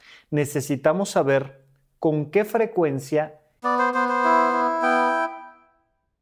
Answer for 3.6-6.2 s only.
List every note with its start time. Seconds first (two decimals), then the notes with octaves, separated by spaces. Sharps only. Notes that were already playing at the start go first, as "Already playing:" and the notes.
3.64 B3 D5
3.79 C5
3.94 B3 C5
4.09 C5
4.24 E4
4.53 E4
4.82 B3 G5